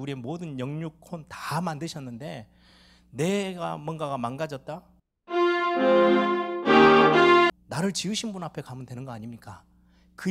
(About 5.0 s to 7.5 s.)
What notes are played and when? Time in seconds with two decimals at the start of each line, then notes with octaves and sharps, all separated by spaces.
5.31 F4
5.76 F3 G#3 C4 F4
6.67 D#3 A#3 C#4 G4
7.13 F4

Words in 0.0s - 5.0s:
우리의 모든 영육, 혼다 만드셨는데 내가 뭔가가 망가졌다?